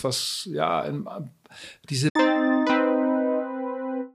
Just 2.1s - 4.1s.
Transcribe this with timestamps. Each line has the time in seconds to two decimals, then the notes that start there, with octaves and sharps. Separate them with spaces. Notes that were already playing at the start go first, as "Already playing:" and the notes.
2.15 C4 D#4 A6
2.67 C4 B4